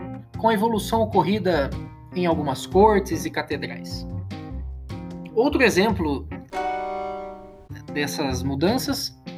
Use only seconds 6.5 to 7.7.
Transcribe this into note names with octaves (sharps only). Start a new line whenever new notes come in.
G3 D#4 F#4 F#5